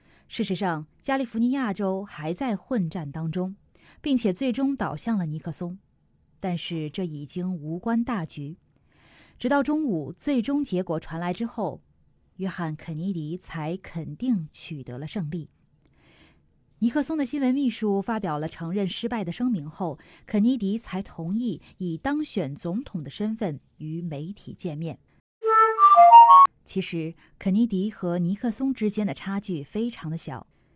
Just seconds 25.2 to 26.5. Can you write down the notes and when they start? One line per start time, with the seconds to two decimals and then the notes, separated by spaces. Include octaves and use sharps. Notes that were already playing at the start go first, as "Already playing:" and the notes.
25.43 A4
25.79 D6
25.96 F5
26.08 A#5
26.26 C#6